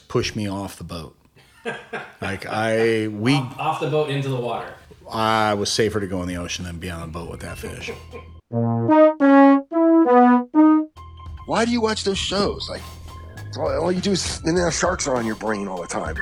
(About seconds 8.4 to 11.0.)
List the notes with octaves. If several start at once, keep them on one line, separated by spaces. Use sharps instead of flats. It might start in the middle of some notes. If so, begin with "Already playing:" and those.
A#2
D#4
C#4
E4
B3
D#4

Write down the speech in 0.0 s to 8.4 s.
push me off the boat. like I, we off, off the boat into the water. I was safer to go in the ocean than be on a boat with that fish.